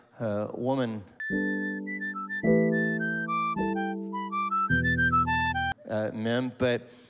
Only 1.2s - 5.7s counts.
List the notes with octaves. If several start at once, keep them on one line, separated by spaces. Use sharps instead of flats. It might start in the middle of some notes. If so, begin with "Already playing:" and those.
Already playing: A6
G3 B3 D4 A4
B6
A6
E6
A6
E3 A3 G4 B4 B6
A6
G6
D6
G3 E4 A4 A5
G5
B5
D6
E6
E2 B2 B3 G6
A6
G6
E6
A5
G5